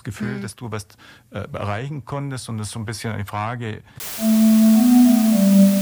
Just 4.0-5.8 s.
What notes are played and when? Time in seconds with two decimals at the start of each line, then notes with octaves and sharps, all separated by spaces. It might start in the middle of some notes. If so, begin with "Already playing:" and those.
4.20 A3
4.77 B3
5.05 A3
5.33 G3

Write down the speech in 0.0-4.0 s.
Gefühl, dass du was äh, erreichen konntest. Und das ist so ein bisschen eine Frage,